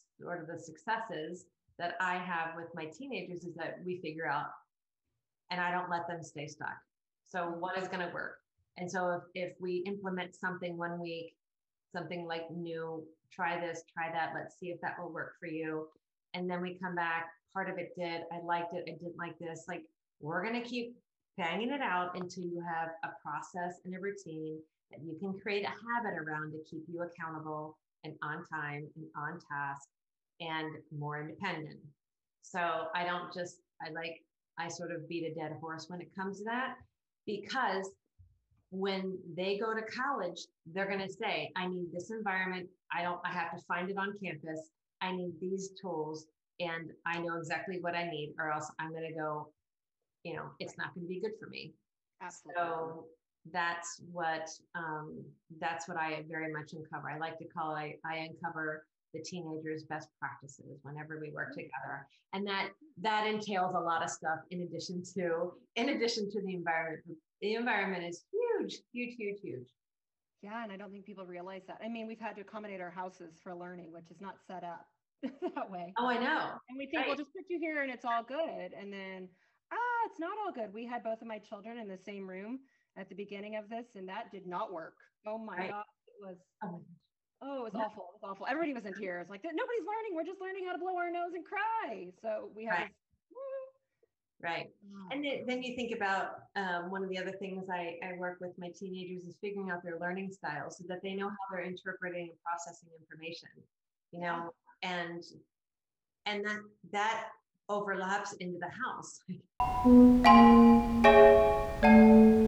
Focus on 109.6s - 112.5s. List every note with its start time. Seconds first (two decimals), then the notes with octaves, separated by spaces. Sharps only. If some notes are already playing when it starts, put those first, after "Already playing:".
Already playing: F#5 B5
109.86 B3
110.24 A#3 F5 G#5 C6
111.04 G#4 C#5 E5 G#5 C#6
111.83 A3 D5 F#5 A5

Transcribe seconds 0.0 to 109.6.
sort of the successes that i have with my teenagers is that we figure out and i don't let them stay stuck. So what is going to work? And so if, if we implement something one week something like new try this try that let's see if that will work for you. And then we come back part of it did i liked it i didn't like this. Like we're going to keep banging it out until you have a process and a routine that you can create a habit around to keep you accountable and on time and on task and more independent so i don't just i like i sort of beat a dead horse when it comes to that because when they go to college, they're going to say, I need this environment. I don't, I have to find it on campus. I need these tools and I know exactly what I need, or else I'm going to go, you know, it's not going to be good for me. Absolutely. So that's what, um, that's what I very much uncover. I like to call it, I, I uncover the teenagers best practices whenever we work together. And that that entails a lot of stuff in addition to in addition to the environment. The environment is huge huge huge huge. Yeah and i don't think people realize that. I mean we've had to accommodate our houses for learning which is not set up that way. Oh i know. And we think right. we'll just put you here and it's all good. And then ah it's not all good. We had both of my children in the same room at the beginning of this and that did not work oh my right. god it was oh Oh, it was awful. It was awful. Everybody was in tears. Like nobody's learning. We're just learning how to blow our nose and cry. So we have. Right. right. And then you think about um, one of the other things I, I work with my teenagers is figuring out their learning styles so that they know how they're interpreting and processing information. You know, and and that that overlaps into the house.